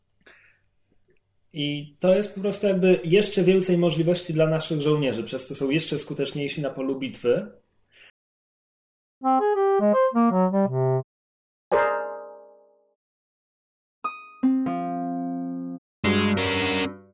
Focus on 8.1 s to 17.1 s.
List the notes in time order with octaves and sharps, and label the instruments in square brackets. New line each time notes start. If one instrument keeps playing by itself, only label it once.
[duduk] C4
G#4
G4
G#3
C5
A#3
F#3
G3
C3
[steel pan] G#4 A#4 C5 D5 G#5
[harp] D#6
C4
F3
[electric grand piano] G2 F#4 [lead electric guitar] G#3
[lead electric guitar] C#4 A#4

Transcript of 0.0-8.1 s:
I to jest po prostu jakby jeszcze więcej możliwości dla naszych żołnierzy, przez to są jeszcze skuteczniejsi na polu bitwy.